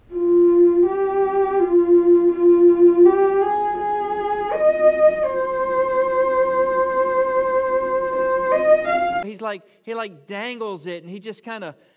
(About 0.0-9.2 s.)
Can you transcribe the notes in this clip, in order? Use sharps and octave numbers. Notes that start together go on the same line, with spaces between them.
F4
G4
F4
F4
G4
G#4
G#4
D#5
C5
C5
D#5
F5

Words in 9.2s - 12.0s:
He's like, he like dangles it and he just kind of